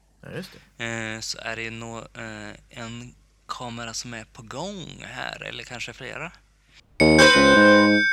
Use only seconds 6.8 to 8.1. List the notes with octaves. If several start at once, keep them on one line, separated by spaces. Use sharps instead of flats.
D#2 C#7
C4 B4 C5 G6 C#7
C#2
G#2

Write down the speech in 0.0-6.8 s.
Ja, just det. Eh, så är det nå, eh, en kamera som är på gång här, eller kanske flera.